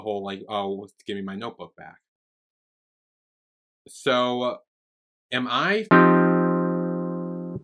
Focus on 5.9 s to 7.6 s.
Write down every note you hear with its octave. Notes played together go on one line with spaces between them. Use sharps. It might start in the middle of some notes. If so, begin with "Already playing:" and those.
F3 C4 D#4 G4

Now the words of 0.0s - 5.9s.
whole like oh give me my notebook back. So, am I